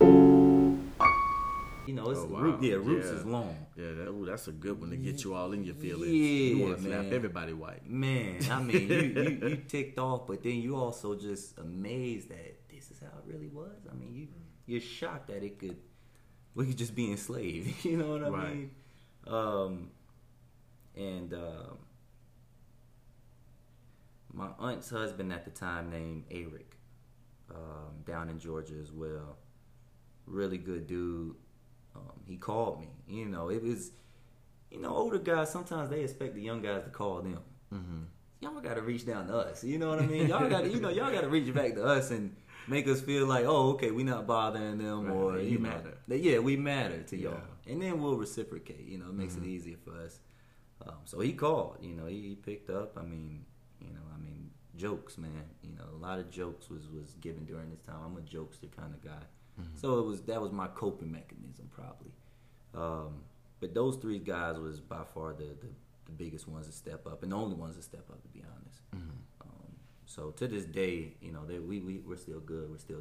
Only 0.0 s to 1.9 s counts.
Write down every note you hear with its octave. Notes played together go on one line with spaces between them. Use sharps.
C#3 F#3 F4 A4
C#6 D6 C#7